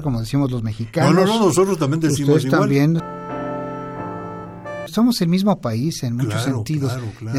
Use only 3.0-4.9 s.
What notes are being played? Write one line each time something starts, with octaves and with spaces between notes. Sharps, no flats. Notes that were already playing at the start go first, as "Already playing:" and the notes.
Already playing: C2 C3 F3 D4 A4
C2 C3 F3 D4
A1 G2 F3
F3 D5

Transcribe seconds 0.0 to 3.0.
como decimos los No, mexicanos. no, no, nosotros también decimos Ustedes igual. también,